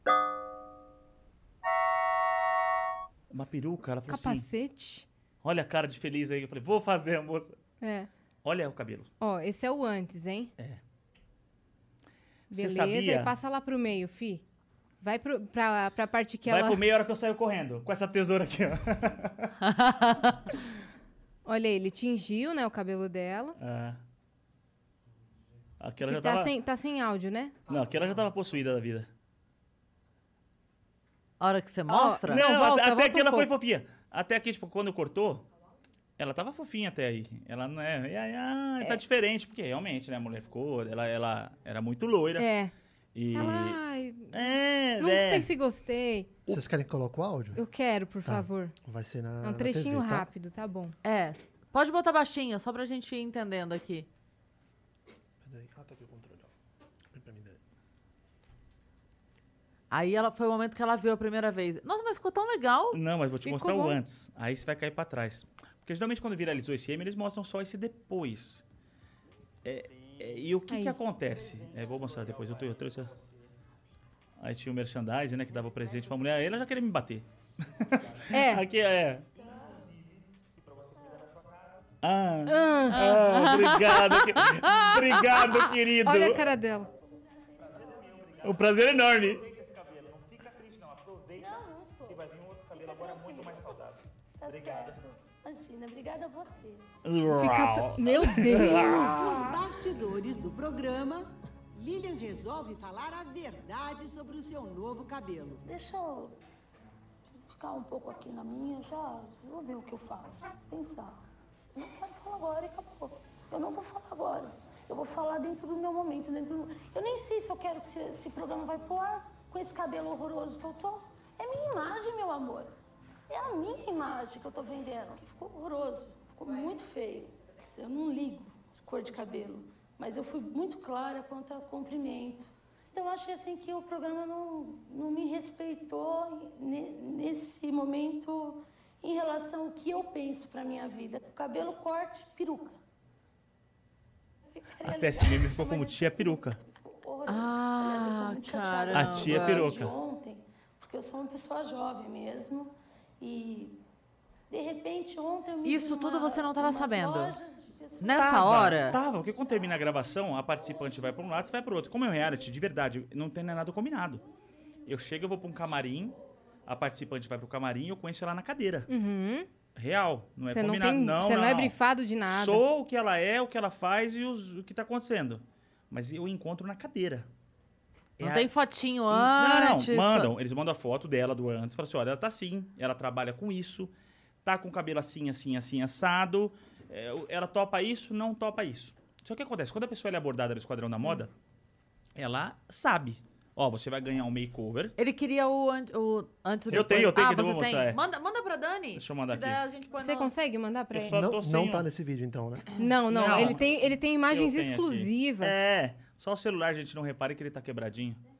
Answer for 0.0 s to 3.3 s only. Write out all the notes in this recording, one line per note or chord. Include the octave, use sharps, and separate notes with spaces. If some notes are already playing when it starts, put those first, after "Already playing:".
D4 C5 D#5 F#5 D6 D#6
E5 F#5 A#5 C#6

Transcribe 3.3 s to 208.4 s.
Uma peruca. Ela falou assim: Capacete. olha a cara de feliz aí. Eu falei, vou fazer, moça. É. Olha o cabelo. Ó, esse é o antes, hein? É. Beleza, sabia? e passa lá pro meio, fi. Vai pro, pra, pra parte que Vai ela... pro meio a hora que eu saio correndo. Com essa tesoura aqui, ó. Olha, ele tingiu, né, o cabelo dela. É. Aquela Que já tá, tava. sem, tá sem áudio, né? Não, aquela já tava possuída da vida. A hora que você mostra? Não, Não, volta, até, volta aqui um ela foi pouco. fofinha. Até aqui, tipo, quando cortou, ela tava fofinha até aí. Ela não é. ai, ai, tá diferente, porque realmente, né? A mulher ficou. Ela, ela era muito loira. É. E. Ai, É, não é. sei se gostei. Vocês querem que coloque o áudio? Eu quero, por Tá. favor. Vai ser na. É um trechinho TV, tá? rápido, tá bom. É. Pode botar baixinho, só pra gente ir entendendo aqui. Peraí. Ah, tá aqui o controle, ó. Vem pra mim daí. Aí ela foi o momento que ela viu a primeira vez. Nossa, mas ficou tão legal. Não, mas vou te Ficou mostrar o bom. antes. Aí você vai cair pra trás. Porque geralmente quando viralizou esse M, eles mostram só esse depois. É, é, e o que Aí. que acontece? É, vou mostrar depois. Eu, tô, eu trouxe. a- Aí tinha o merchandising, né? Que dava o presente pra mulher. Ela já queria me bater. É. Aqui é. Ah, ah, obrigado, que- obrigado, querido. Olha a cara dela. Um prazer enorme. Não, não estou. Que vai vir um outro cabelo agora muito mais saudável. obrigada. Imagina, obrigada a você. Fica t- Meu Deus! Nos bastidores do programa, Lilian resolve falar a verdade sobre o seu novo cabelo. Deixa eu ficar um pouco aqui na minha, já vou ver o que eu faço. Pensar. Eu não quero falar agora e acabou. Eu não vou falar agora. Eu vou falar dentro do meu momento, dentro do... Eu nem sei se eu quero que esse, esse programa vai pro ar com esse cabelo horroroso que eu tô. É minha imagem, meu amor. É a minha imagem que eu tô vendendo. Que ficou horroroso. Ficou muito feio. Eu não ligo de cor de cabelo. Mas eu fui muito clara quanto ao comprimento. Então, eu achei assim que o programa não, não me respeitou ne- nesse momento em relação ao que eu penso para minha vida. Cabelo, corte, peruca. Até esse meme ficou como tia peruca. Ah, Aliás, caramba. A tia peruca. ontem, porque eu sou uma pessoa jovem mesmo e de repente ontem eu me Isso tudo você não tava numas sabendo? Nessa Tava, hora. Tava, porque quando termina a gravação, a participante vai pra um lado, você vai pro outro. Como é um reality, de verdade, não tem nada combinado. Eu chego, eu vou pra um camarim, a participante vai pro camarim e eu conheço ela na cadeira. Uhum. Real, não é Você não, combinado. tem, não, você não, não, é não. brifado de nada. Sou o que ela é, o que ela faz e os- o que tá acontecendo. Mas eu encontro na cadeira. É Não a- tem fotinho não, antes. não, mandam. Eles mandam a foto dela do antes. Falam assim: olha, ela tá assim, ela trabalha com isso, tá com o cabelo assim, assim, assim, assado. é, ela topa isso, não topa isso. Só que o que acontece? Quando a pessoa é abordada no Esquadrão da Moda, ela sabe. Ó, você vai ganhar um makeover. Ele queria o, an o antes do Eu tenho, eu tenho, ah, que eu você vou tem? mostrar, é. Manda, manda pra Dani. Deixa eu mandar aqui. a gente põe Você no- consegue mandar pra Eu ele? Não, não sem tá nesse vídeo, então, né? Não, não, Não. Ele, tem, ele tem imagens exclusivas. É, só o celular, gente, não repare que ele tá quebradinho.